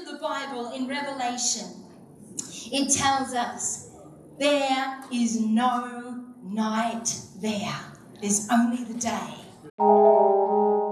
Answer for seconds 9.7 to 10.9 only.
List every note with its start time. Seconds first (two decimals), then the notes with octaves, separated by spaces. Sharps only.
9.79 G#3 G5 A#5
9.88 E5 G#5
9.97 D#5 G5
10.05 E5 G#5
10.13 G3 G5 A#5
10.46 G#3 G5 A#5